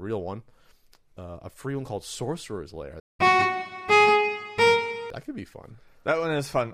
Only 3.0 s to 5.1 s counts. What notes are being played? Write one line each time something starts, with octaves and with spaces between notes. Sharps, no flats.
F#4
G#4
A#4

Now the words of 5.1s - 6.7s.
That could be fun. That one is fun.